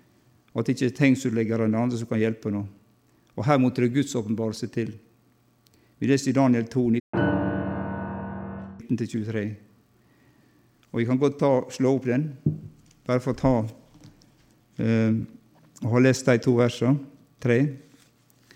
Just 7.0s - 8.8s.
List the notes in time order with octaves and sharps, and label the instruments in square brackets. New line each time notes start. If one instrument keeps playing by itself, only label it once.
[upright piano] D#1 F#2 A#2 D3 E3 F#6